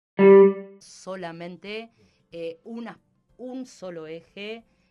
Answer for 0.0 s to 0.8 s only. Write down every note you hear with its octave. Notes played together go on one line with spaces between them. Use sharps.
G3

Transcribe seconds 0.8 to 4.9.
solamente eh, una, un solo eje